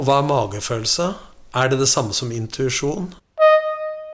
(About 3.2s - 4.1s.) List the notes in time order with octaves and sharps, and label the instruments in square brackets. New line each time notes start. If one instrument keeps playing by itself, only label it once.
[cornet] D#5